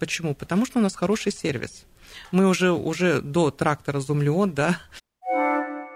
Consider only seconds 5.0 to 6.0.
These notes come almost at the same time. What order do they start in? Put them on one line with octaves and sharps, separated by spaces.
F#5 C5 E4 D4